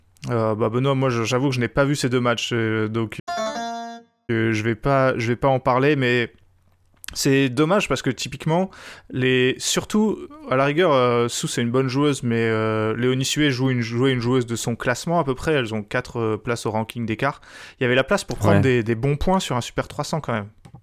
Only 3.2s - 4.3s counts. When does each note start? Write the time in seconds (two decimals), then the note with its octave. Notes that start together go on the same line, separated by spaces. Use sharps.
3.28 F4
3.37 A3
3.46 D4
3.55 A#3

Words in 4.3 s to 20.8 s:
euh, je vais pas, je vais pas en parler, mais c'est dommage parce que typiquement, les, surtout à la rigueur, euh, Sue c'est une bonne joueuse, mais euh, Léonie Sué joue une, jouait une joueuse de son classement à peu près. Elles ont 4 places au ranking d'écart. Il y avait la place pour prendre Ouais. des, des bons points sur un Super 300 quand même.